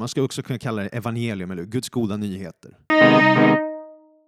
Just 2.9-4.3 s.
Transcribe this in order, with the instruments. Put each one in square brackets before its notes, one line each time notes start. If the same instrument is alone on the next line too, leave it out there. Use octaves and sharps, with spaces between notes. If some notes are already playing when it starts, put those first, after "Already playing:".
Already playing: [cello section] D#4
[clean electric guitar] C3 D#3 G#3 B3
C2
C3 D#3 G#3 B3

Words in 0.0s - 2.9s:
Man ska också kunna kalla det evangelium, eller? Guds goda nyheter.